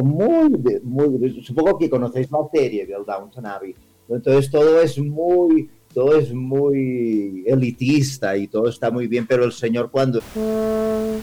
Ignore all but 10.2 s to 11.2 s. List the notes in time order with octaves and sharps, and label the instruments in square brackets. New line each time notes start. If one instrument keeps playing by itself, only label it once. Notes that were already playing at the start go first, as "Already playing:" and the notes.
[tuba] A3